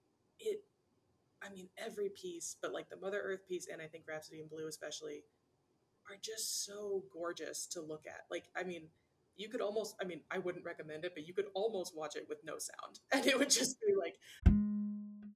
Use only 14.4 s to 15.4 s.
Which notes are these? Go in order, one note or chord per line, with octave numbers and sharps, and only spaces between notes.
G#3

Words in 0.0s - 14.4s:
it. I mean, every piece, but like the Mother Earth piece, and I think Rhapsody in Blue especially, are just so gorgeous to look at. Like, I mean, you could almost i mean i wouldn't recommend it but you could almost watch it with no sound and it would just be like